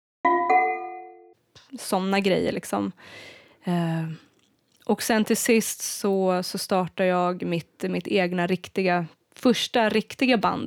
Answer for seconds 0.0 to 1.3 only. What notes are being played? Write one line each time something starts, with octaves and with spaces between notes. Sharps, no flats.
F4 F5
A4 F#5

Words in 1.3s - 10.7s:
såna grejer. Liksom. Och sen till sist så, så startade jag mitt, mitt egna riktiga, första riktiga band